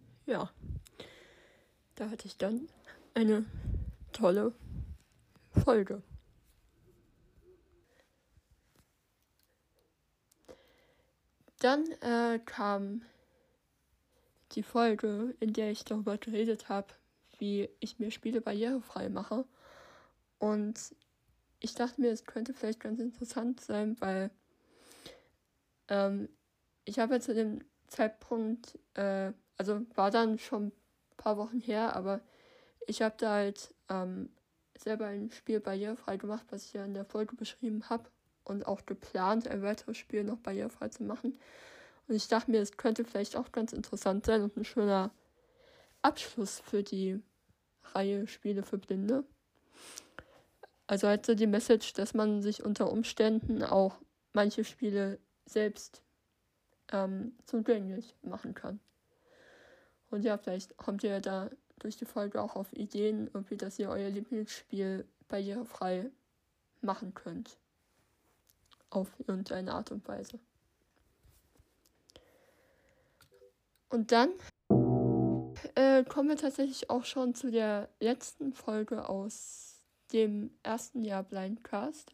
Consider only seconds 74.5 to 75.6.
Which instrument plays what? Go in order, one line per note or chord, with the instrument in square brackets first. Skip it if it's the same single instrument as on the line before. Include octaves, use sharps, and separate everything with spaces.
[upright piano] C2 B2 G3